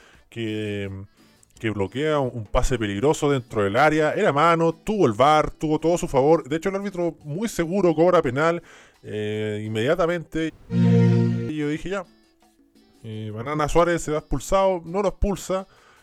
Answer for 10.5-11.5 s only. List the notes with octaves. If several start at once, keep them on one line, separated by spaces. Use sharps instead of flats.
A#2 F3 A#3 A#4